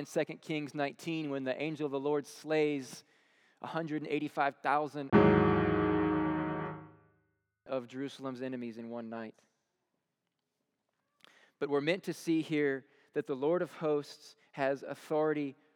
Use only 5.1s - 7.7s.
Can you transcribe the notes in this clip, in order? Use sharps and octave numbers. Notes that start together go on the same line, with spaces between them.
D#2 G#2 E3 F#3 G#3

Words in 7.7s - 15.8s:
of Jerusalem's enemies in one night. But we're meant to see here that the Lord of hosts has authority